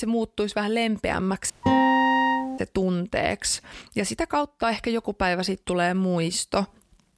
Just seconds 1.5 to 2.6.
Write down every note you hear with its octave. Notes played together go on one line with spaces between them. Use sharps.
C4 A#5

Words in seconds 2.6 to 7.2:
se tunteeksi. Ja sitä kautta ehkä joku päivä sitten tulee muisto.